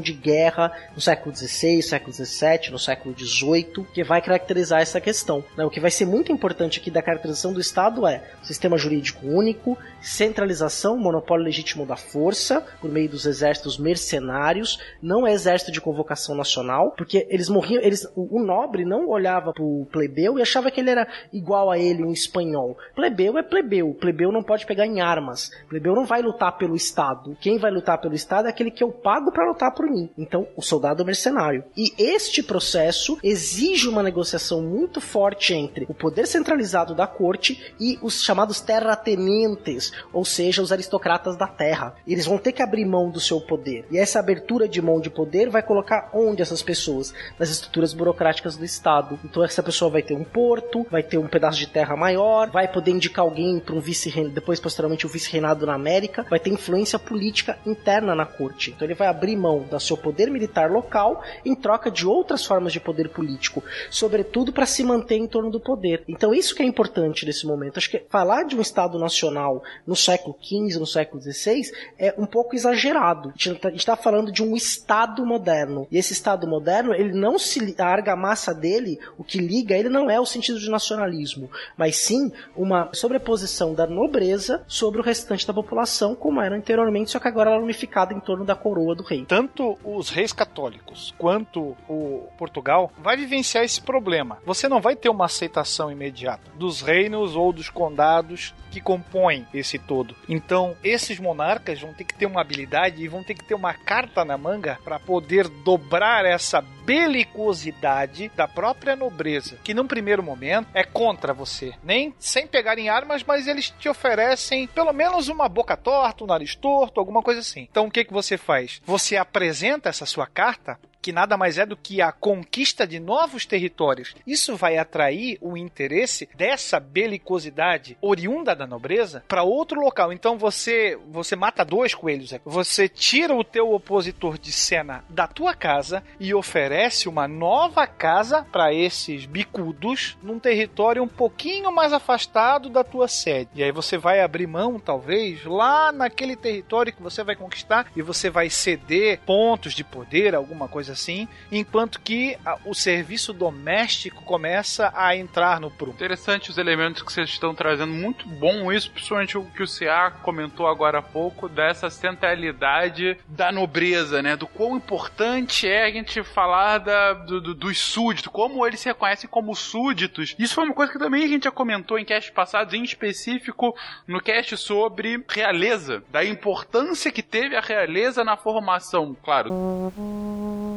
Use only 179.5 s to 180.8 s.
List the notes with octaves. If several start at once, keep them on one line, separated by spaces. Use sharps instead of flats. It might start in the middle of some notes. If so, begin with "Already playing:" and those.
Already playing: F#3
G#3